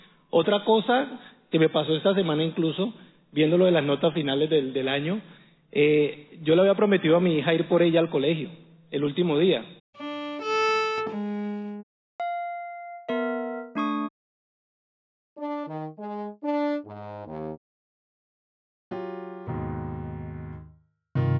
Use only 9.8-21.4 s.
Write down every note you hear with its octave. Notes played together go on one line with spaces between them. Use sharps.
D4
A4
G#3
F5
B3 A#4 E5
A3 D4 C#6 D#6
D4
D#3
G#3
D4
G#2
D#2
F#3 F4 G4
D#2 G#2 B2
G2 C3 D#3 F4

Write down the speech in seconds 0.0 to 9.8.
Otra cosa que me pasó esta semana incluso, viendo lo de las notas finales del, año, eh, yo le había prometido a mi hija ir por ella al colegio el último día.